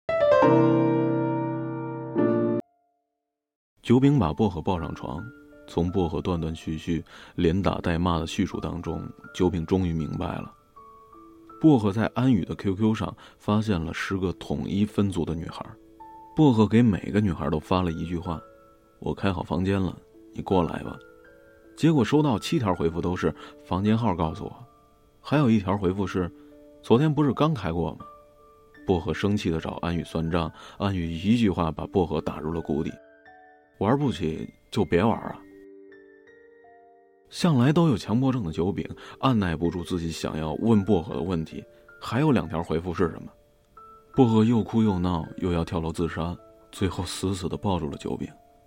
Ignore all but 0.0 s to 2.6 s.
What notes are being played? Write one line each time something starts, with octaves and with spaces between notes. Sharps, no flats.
E5
D5
C5
C3 E3 A#3 D4 A#4
A#2 F3 A3 D4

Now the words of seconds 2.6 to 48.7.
酒饼把薄荷抱上床。从薄荷断断续续、连打带骂的叙述当中，酒饼终于明白了。薄荷在安宇的 QQ 上发现了十个统一分组的女孩，薄荷给每个女孩都发了一句话：“我开好房间了，你过来吧。”结果收到七条回复都是“房间号告诉我”，还有一条回复是：“昨天不是刚开过吗？”薄荷生气的找安宇算账，安宇一句话把薄荷打入了谷底：“玩不起就别玩啊。”向来都有强迫症的九饼按耐不住自己想要问薄荷的问题，还有两条回复是什么？薄荷又哭又闹，又要跳楼自杀，最后死死的抱住了九饼。